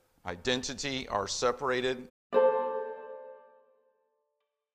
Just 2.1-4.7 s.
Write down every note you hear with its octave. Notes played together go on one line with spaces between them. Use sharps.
A4 C5 D5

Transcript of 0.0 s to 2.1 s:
identity are separated.